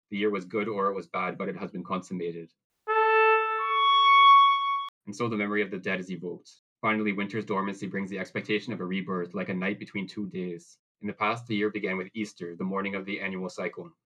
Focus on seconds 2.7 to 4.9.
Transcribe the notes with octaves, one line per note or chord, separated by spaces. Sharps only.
A4
C#6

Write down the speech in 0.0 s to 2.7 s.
The year was good or it was bad, but it has been consummated.